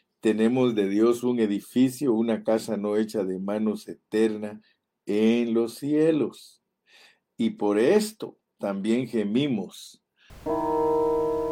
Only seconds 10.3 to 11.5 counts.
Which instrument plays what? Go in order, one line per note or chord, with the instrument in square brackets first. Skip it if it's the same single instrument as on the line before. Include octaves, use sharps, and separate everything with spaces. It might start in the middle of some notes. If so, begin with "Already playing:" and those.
[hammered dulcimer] D#3 E4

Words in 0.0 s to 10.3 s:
tenemos de Dios un edificio, una casa no hecha de manos eterna en los cielos. Y por esto también gemimos,